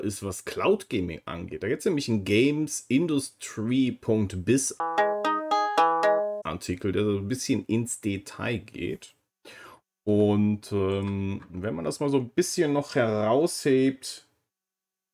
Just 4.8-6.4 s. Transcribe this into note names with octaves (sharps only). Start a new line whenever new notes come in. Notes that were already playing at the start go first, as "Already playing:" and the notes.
Already playing: E3
G#3
D#4
G#4
E3
G#3